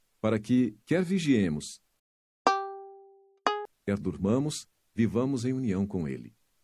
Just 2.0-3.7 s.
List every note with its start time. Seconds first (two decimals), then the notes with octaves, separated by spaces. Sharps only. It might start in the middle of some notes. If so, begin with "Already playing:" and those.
2.47 G4
3.46 G#4